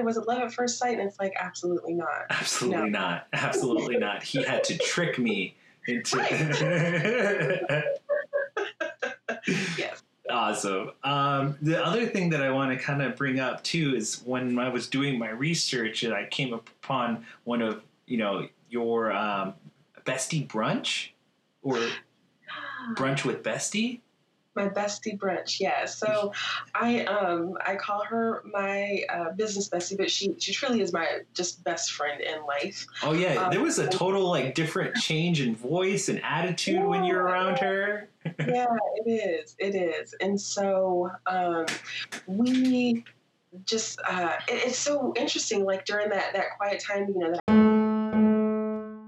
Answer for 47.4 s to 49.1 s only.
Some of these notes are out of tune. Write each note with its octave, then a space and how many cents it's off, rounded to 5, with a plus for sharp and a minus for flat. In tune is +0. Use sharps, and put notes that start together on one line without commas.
A3 -25
A3 -30